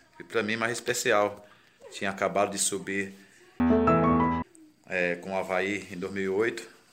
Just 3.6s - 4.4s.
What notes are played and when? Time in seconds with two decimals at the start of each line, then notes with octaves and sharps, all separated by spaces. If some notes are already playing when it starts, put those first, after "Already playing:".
Already playing: E2
3.70 A3
3.87 E3 E6
4.02 E2 C#6
4.20 B5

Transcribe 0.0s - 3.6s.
e para mim mais especial. Tinha acabado de subir